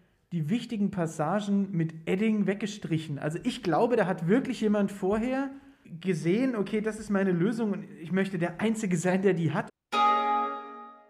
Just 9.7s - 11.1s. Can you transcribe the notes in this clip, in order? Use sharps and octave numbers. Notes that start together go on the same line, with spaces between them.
A#3 C#4 G#4 D#5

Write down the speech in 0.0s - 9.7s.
die wichtigen Passagen mit Edding weggestrichen. Also ich glaube, da hat wirklich jemand vorher gesehen, okay, das ist meine Lösung und ich möchte der Einzige sein, der die hat